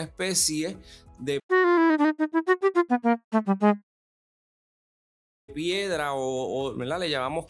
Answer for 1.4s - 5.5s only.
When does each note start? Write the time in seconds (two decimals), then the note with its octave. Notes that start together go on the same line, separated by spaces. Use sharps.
1.50 F#4
1.64 F4
1.77 E4
1.90 D#4
1.98 D4
2.05 D#4
2.19 D#4
2.33 E4
2.47 F#4
2.62 G4
2.75 F4
2.90 B3
3.04 A#3
3.33 A3
3.46 G3
3.61 G#3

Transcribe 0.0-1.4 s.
especie de